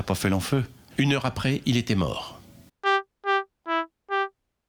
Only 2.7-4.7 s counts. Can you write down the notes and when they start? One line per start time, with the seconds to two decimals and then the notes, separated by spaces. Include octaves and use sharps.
2.84 G4
3.26 G4
3.68 E4
4.11 G4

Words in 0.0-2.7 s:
pas fait long feu. Une heure après, il était mort.